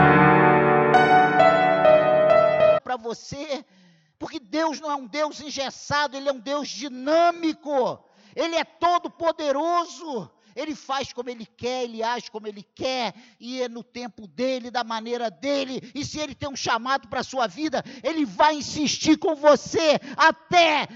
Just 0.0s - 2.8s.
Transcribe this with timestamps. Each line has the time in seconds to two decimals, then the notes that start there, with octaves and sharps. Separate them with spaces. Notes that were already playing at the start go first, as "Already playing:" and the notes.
Already playing: D#2 D3 F#3 F#5
0.94 F#5
1.39 E5
1.85 D#5
2.30 E5
2.60 D#5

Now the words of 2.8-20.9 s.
para você, porque Deus não é um Deus engessado, Ele é um Deus dinâmico. Ele é todo poderoso. Ele faz como ele quer, ele age como ele quer, e é no tempo dele, da maneira dele. E se ele tem um chamado para a sua vida, ele vai insistir com você até